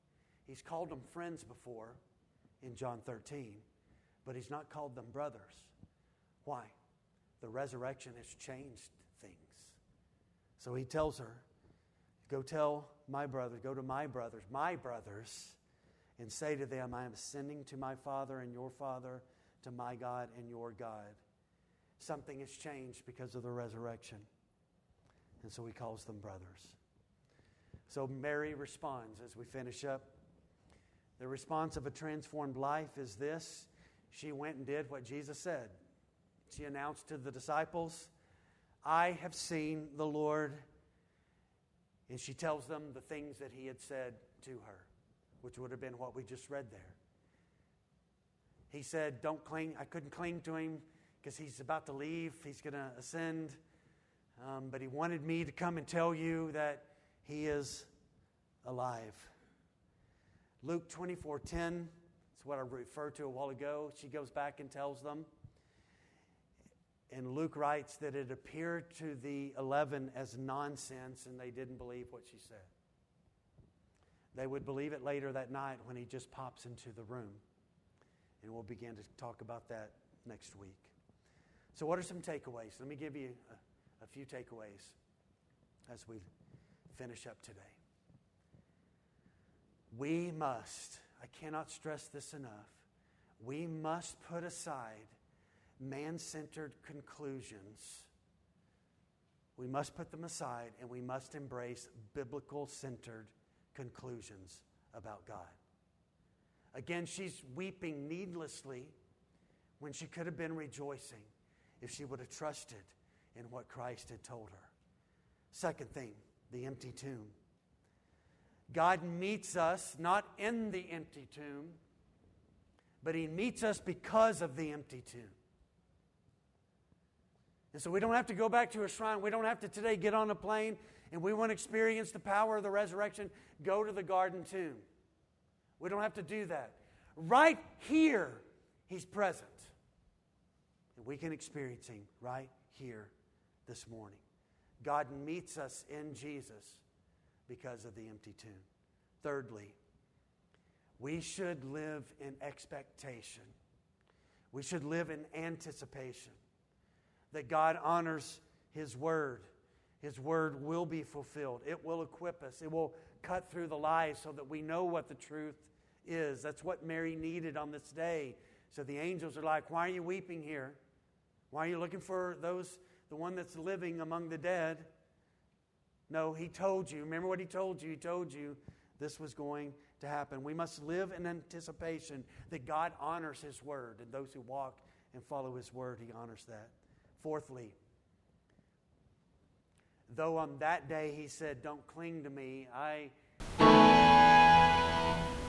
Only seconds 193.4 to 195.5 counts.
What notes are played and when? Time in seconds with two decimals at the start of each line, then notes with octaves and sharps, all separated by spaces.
193.60 E2 D#3 A3 B4 G#5 C#6